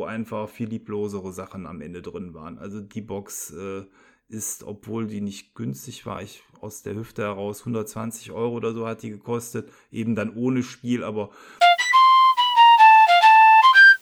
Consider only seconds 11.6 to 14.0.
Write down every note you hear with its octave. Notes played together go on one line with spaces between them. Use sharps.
F5
B6
C6
B5
A#5
A5
F5
A5
C6
G6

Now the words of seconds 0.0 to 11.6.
einfach viel lieblosere Sachen am Ende drin waren. Also die Box äh, ist, obwohl die nicht günstig war, ich aus der Hüfte heraus 120 Euro oder so hat die gekostet, eben dann ohne Spiel, aber